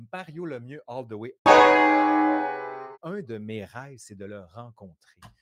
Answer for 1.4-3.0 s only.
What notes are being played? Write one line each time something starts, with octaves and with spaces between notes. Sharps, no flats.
C3 D#4 G#4 B4 C#5 F#5 G#5